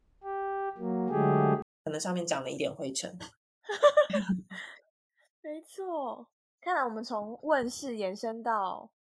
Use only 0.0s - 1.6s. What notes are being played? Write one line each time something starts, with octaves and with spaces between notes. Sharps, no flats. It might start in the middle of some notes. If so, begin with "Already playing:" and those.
G4
F#3 A#3
D3 F#3 G#3 A3 G4 G#4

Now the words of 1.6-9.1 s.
可能上面长了一点灰尘。没错，看来我们从问世延伸到